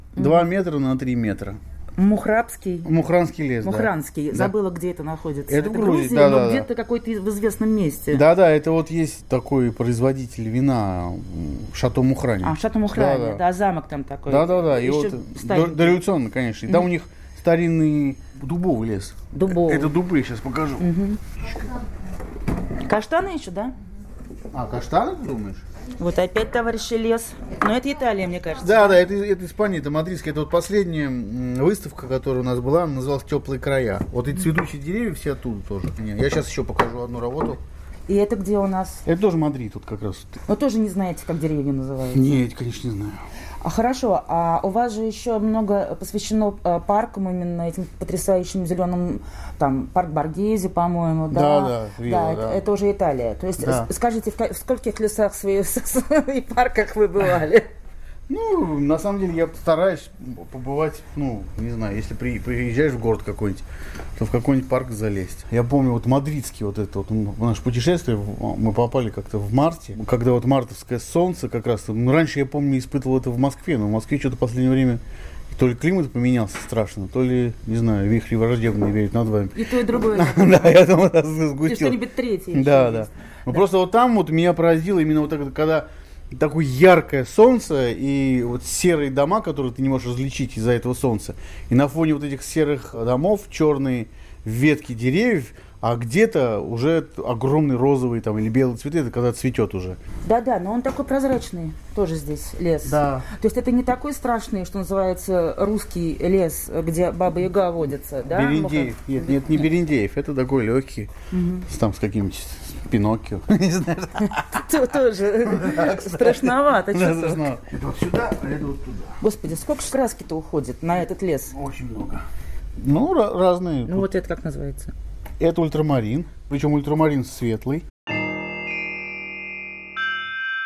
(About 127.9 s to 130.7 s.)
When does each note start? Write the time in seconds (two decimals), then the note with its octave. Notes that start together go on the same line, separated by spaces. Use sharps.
128.07 D#1 D#4 A6 C7 E7 F7
128.67 D7 D#7
129.96 E6 G6